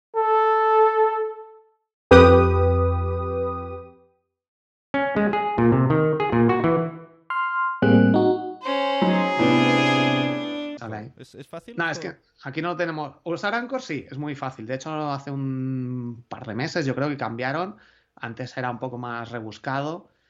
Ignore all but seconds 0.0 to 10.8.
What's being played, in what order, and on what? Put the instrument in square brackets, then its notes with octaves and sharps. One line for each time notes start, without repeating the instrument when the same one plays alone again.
[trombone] A4
[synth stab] F2 G4 B4 D#6
[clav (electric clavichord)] C#4
G#3
G#4
A#2
C3
D#3
G#4
A#2
F#4
E3
[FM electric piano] C6 F6
A2 G3 A#3 C4 G#4 F#6
D#4 F#4
[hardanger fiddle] C#4 C5
[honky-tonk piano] F#3 [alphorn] D#4 [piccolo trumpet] G#4
[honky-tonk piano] A2 B3 C#4 [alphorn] C3 [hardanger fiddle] D4